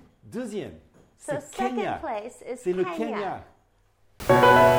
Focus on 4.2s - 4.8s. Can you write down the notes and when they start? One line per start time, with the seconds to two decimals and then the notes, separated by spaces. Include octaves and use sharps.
4.29 B2 C#5
4.43 B4
4.50 B2
4.56 E5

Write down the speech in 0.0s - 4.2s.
deuxième, so c'est second Kenya. place is C'est le Kenya. Kenya.